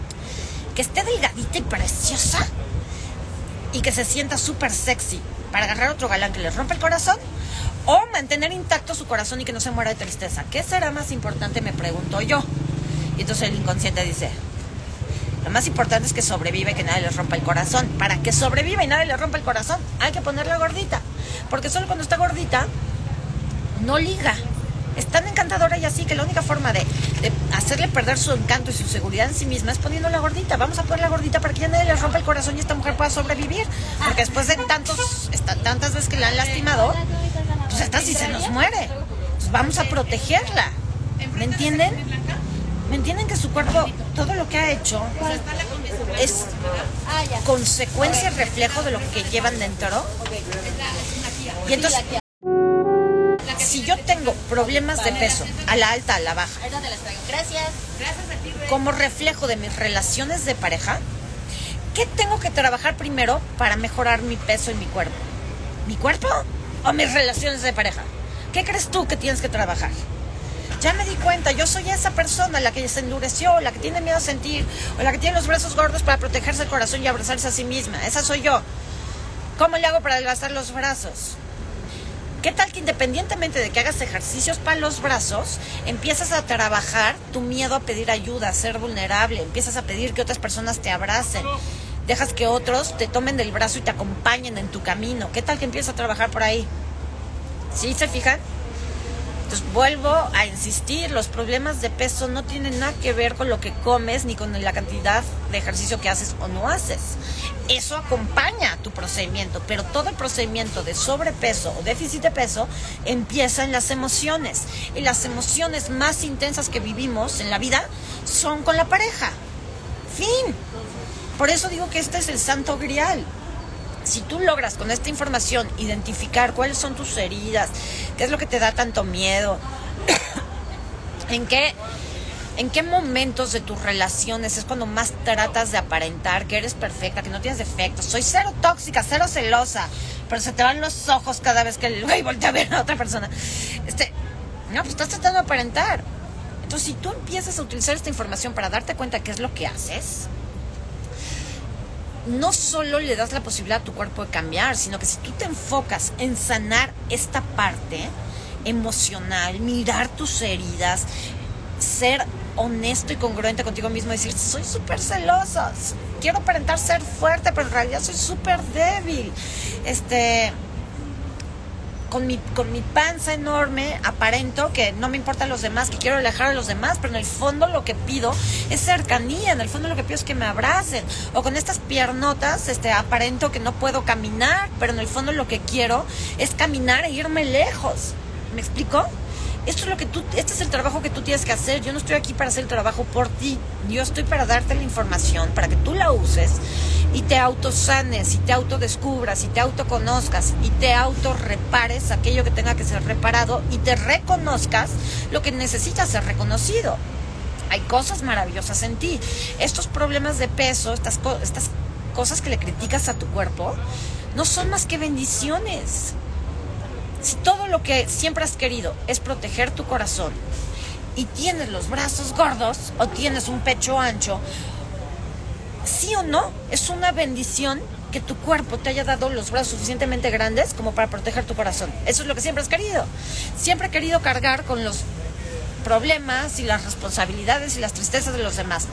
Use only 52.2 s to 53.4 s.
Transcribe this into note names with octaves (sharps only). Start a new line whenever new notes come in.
E2 C#3 F#3 F#4
G4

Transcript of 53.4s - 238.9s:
si yo tengo problemas de peso, a la alta, a la baja, como reflejo de mis relaciones de pareja, ¿qué tengo que trabajar primero para mejorar mi peso y mi cuerpo? ¿Mi cuerpo o mis relaciones de pareja? ¿Qué crees tú que tienes que trabajar? Ya me di cuenta, yo soy esa persona, la que se endureció, la que tiene miedo a sentir, o la que tiene los brazos gordos para protegerse el corazón y abrazarse a sí misma. Esa soy yo. ¿Cómo le hago para adelgazar los brazos? ¿Qué tal que independientemente de que hagas ejercicios para los brazos, empiezas a trabajar tu miedo a pedir ayuda, a ser vulnerable, empiezas a pedir que otras personas te abracen, dejas que otros te tomen del brazo y te acompañen en tu camino? ¿Qué tal que empiezas a trabajar por ahí? ¿Sí se fijan? Entonces vuelvo a insistir, los problemas de peso no tienen nada que ver con lo que comes ni con la cantidad de ejercicio que haces o no haces. Eso acompaña tu procedimiento, pero todo el procedimiento de sobrepeso o déficit de peso empieza en las emociones. Y las emociones más intensas que vivimos en la vida son con la pareja. Fin. Por eso digo que este es el santo grial si tú logras con esta información identificar cuáles son tus heridas, qué es lo que te da tanto miedo, en qué ¿En qué momentos de tus relaciones es cuando más tratas de aparentar que eres perfecta, que no tienes defectos? Soy cero tóxica, cero celosa, pero se te van los ojos cada vez que el güey voltea a ver a otra persona. Este, no, pues estás tratando de aparentar. Entonces, si tú empiezas a utilizar esta información para darte cuenta qué es lo que haces, no solo le das la posibilidad a tu cuerpo de cambiar, sino que si tú te enfocas en sanar esta parte emocional, mirar tus heridas, ser honesto y congruente contigo mismo, decir, soy súper celosa, quiero aparentar ser fuerte, pero en realidad soy súper débil. Este, con mi, con mi panza enorme, aparento que no me importan los demás, que quiero alejar a los demás, pero en el fondo lo que pido es cercanía, en el fondo lo que pido es que me abracen. O con estas piernotas, este, aparento que no puedo caminar, pero en el fondo lo que quiero es caminar e irme lejos. ¿Me explico? Esto es lo que tú, este es el trabajo que tú tienes que hacer. Yo no estoy aquí para hacer el trabajo por ti. Yo estoy para darte la información, para que tú la uses y te autosanes, y te autodescubras, y te autoconozcas, y te autorrepares aquello que tenga que ser reparado y te reconozcas lo que necesitas ser reconocido. Hay cosas maravillosas en ti. Estos problemas de peso, estas, estas cosas que le criticas a tu cuerpo, no son más que bendiciones todo lo que siempre has querido es proteger tu corazón y tienes los brazos gordos o tienes un pecho ancho, sí o no, es una bendición que tu cuerpo te haya dado los brazos suficientemente grandes como para proteger tu corazón. Eso es lo que siempre has querido. Siempre he querido cargar con los problemas y las responsabilidades y las tristezas de los demás.